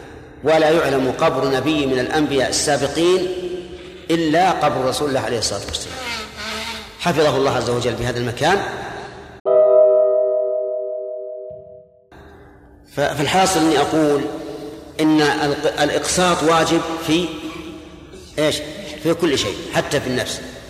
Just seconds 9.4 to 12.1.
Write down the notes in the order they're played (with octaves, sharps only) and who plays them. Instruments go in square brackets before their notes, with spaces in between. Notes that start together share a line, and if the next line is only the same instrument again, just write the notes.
[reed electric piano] G4 B4 D#5 E5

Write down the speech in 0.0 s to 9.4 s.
ولا يعلم قبر نبي من الأنبياء السابقين إلا قبر رسول الله عليه الصلاة والسلام. حفظه الله عز وجل بهذا المكان.